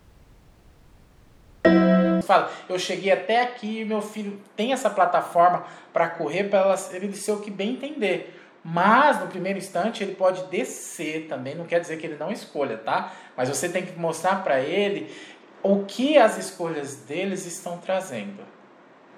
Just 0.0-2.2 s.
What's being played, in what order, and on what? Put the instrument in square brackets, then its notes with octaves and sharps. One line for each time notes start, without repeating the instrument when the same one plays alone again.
[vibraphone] F#3 [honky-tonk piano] E4 C5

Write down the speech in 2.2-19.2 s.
fala, eu cheguei até aqui meu filho tem essa plataforma para correr para ele ser o que bem entender. Mas no primeiro instante ele pode descer também, não quer dizer que ele não escolha, tá? Mas você tem que mostrar para ele o que as escolhas deles estão trazendo.